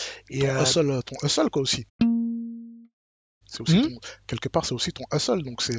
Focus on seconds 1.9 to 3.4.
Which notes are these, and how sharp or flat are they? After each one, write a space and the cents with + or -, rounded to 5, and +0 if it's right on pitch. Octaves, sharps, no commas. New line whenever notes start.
A#3 -10